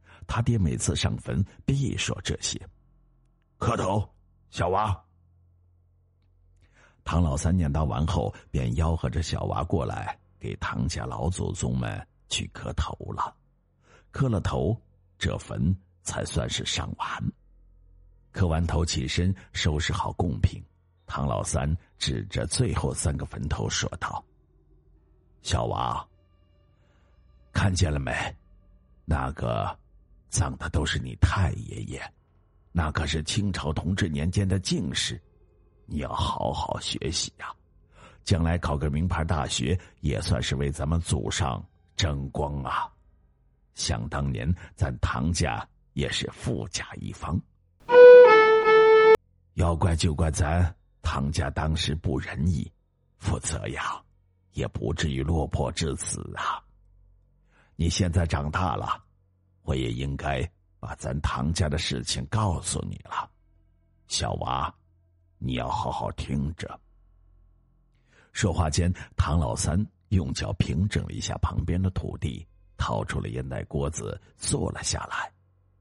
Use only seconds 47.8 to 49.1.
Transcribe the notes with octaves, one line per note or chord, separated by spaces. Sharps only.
B4
A4
A4